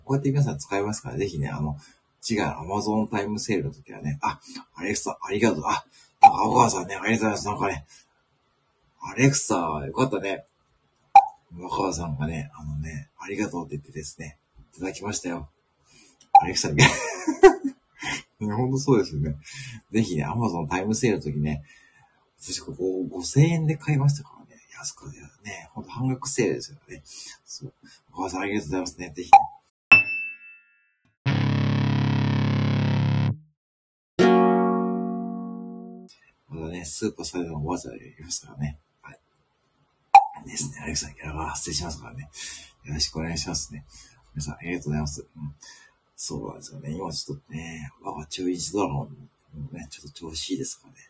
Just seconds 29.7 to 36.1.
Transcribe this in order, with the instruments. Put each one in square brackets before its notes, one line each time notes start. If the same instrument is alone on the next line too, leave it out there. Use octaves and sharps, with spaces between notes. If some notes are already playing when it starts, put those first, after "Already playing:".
[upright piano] E7
[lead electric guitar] G#2 C#3
[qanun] F#3 A#3 C#4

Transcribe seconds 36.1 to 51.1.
まだね、スーパーサイドのおばあちゃんいますからね。はい。ですね。アレクサにギャラが発生しますからね。よろしくお願いしますね。皆さんありがとうございます。うん。そうなんですよね。今ちょっとね、我が中日ドラゴンもね、ちょっと調子いいですからね。